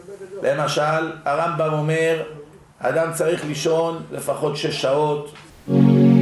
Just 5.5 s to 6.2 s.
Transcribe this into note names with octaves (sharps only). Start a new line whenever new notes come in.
C#3 F#3 A#3 C#4